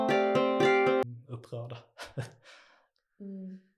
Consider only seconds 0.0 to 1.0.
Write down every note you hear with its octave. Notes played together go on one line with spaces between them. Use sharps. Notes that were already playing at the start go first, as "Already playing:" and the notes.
Already playing: A3 C4
G4 D5 F5
C4
G4 D5 F5
C4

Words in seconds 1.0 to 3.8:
upprörda. Mm.